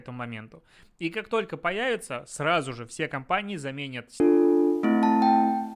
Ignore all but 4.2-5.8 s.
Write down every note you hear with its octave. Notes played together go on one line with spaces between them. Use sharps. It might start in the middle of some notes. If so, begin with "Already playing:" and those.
Already playing: D4 F4 A4
A3 C4 E4
A5
G5